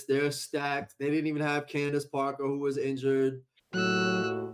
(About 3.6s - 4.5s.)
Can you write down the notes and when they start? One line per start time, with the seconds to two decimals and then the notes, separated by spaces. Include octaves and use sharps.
3.74 D#2 A2 F#3 F#4 E6 F#6